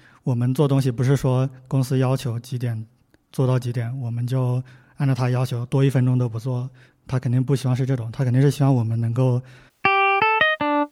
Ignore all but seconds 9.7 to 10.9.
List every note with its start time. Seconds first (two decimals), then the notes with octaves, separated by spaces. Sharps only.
9.85 G4
10.22 A4
10.41 D#5
10.61 D4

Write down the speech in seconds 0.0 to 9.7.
我们做东西不是说公司要求几点做到几点，我们就按照他要求多一分钟都不做，他肯定不希望是这种，他肯定是希望我们能够。